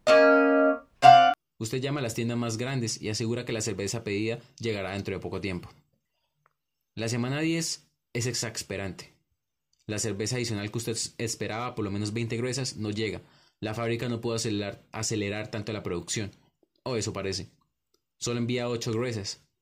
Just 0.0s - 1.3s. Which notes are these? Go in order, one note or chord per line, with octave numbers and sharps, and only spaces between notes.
A#3 C#4 D#5
C4 D4 F5 F#5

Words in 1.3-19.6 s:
Usted llama a las tiendas más grandes y asegura que la cerveza pedida llegará dentro de poco tiempo. La semana 10 es exasperante. La cerveza adicional que usted esperaba, por lo menos 20 gruesas, no llega. La fábrica no pudo acelerar, tanto la producción. O eso parece. Solo envía 8 gruesas.